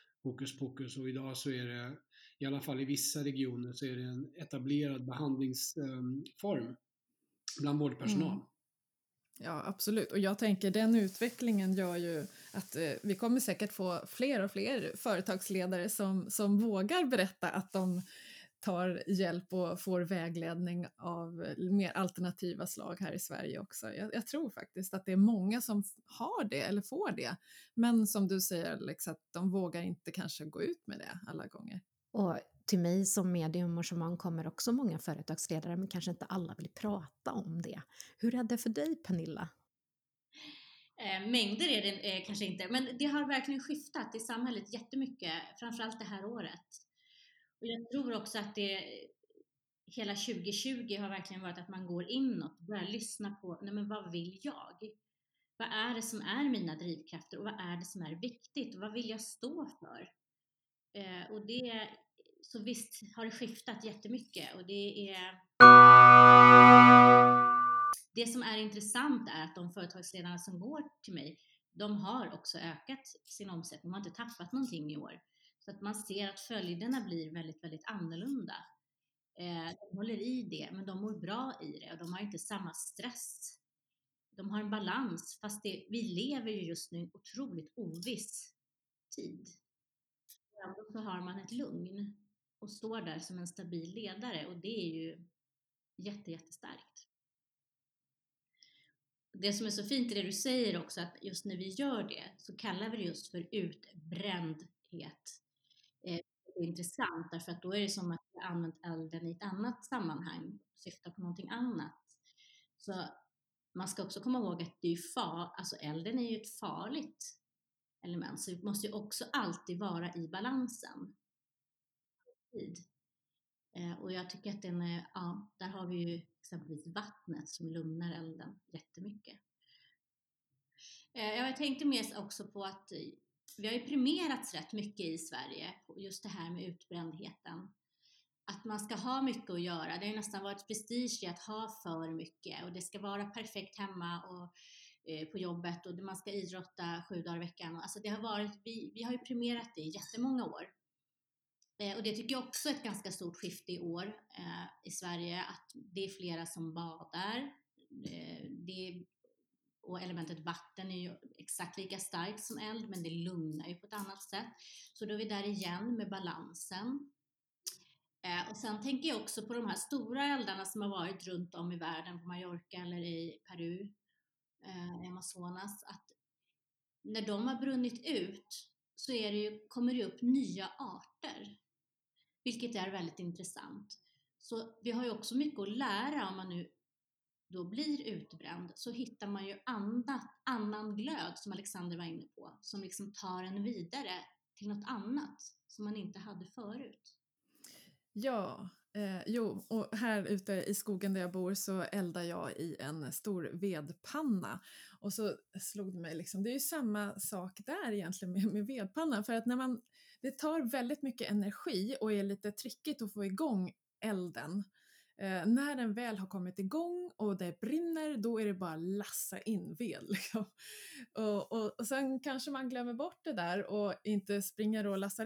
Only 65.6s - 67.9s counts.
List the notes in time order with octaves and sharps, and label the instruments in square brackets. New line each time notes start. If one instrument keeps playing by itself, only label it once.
[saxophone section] B2 B3 [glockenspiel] D6 F#6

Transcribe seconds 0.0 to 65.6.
hokus pokus och idag så är det, i alla fall i vissa regioner, så är det en etablerad behandlingsform um, bland vårdpersonal. Mm. Ja, absolut. Och jag tänker den utvecklingen gör ju att eh, vi kommer säkert få fler och fler företagsledare som, som vågar berätta att de tar hjälp och får vägledning av mer alternativa slag här i Sverige också. Jag, jag, tror faktiskt att det är många som har det eller får det. Men som du säger Alex, att de vågar inte kanske gå ut med det alla gånger. Och till mig som medium och shaman kommer också många företagsledare men kanske inte alla vill prata om det. Hur är det för dig Pernilla? Eh, mängder är det eh, kanske inte, men det har verkligen skiftat i samhället jättemycket, framförallt det här året. Och jag tror också att det hela 2020 har verkligen varit att man går inåt och börjar lyssna på, nej men vad vill jag? Vad är det som är mina drivkrafter och vad är det som är viktigt och vad vill jag stå för? Eh, och det så visst har det skiftat jättemycket och det, är,